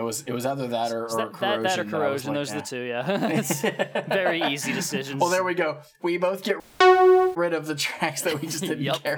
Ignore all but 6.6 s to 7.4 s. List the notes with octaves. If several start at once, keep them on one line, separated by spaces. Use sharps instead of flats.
F#4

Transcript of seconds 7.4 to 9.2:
rid of the tracks that we just didn't Yup. care